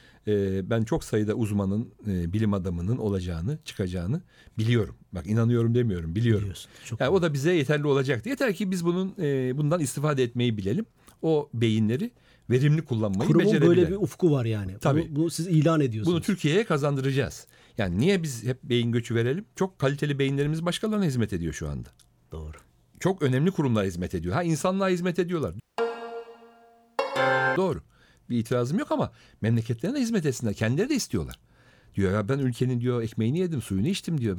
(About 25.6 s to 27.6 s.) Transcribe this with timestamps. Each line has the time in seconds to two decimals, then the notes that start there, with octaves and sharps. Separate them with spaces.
25.78 A#3
26.99 C#5
27.16 C3 F4 A4 C5 C6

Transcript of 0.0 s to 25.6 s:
e, ben çok sayıda uzmanın, e, bilim adamının olacağını, çıkacağını biliyorum. Bak inanıyorum demiyorum, biliyorum. Biliyorsun, çok Yani o da bize yeterli olacaktı. Yeter ki biz bunun e, bundan istifade etmeyi bilelim. O beyinleri verimli kullanmayı Kurumun becerebilelim. böyle bir ufku var yani. Tabii. Bunu, bunu siz ilan ediyorsunuz. Bunu Türkiye'ye kazandıracağız. Yani niye biz hep beyin göçü verelim? Çok kaliteli beyinlerimiz başkalarına hizmet ediyor şu anda. Doğru. Çok önemli kurumlara hizmet ediyor. Ha insanlığa hizmet ediyorlar.